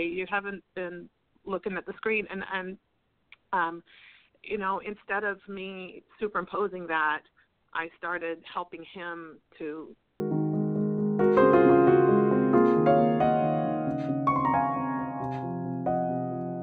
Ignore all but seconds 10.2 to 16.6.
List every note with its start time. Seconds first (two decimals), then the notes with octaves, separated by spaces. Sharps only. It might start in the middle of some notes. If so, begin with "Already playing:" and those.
Already playing: D#3 G#3 F#4 A#4
10.31 D#3
10.53 G#3
10.75 G#3
10.98 G#3
11.19 G#3 F#4 A#4
11.37 C#3 G#4 C5
11.53 F4 G#4
11.65 C#3 F4
11.87 C#3 F#4
12.09 G#3
12.31 C4
12.53 A#3 F4 G#4
12.76 D#3
12.86 C#5 F5
12.97 A#3
13.19 A#3 D#5 F#5
13.42 D#3
13.64 D#3
13.87 C#3
14.09 C#3
14.27 C#6
14.31 C4 C6
14.45 A#5
14.54 C#3 F5 G#5
14.76 C4
14.97 C4
15.20 C3
15.43 F3
15.64 C3
15.86 F3 D#5 F#5
16.09 C3
16.31 F3